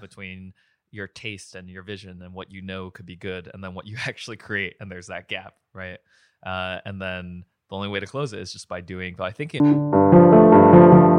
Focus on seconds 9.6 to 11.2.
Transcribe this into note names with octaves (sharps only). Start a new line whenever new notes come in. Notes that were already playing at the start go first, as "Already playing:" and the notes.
Already playing: D3
D3
G2
F3
A3
G2
F3
F3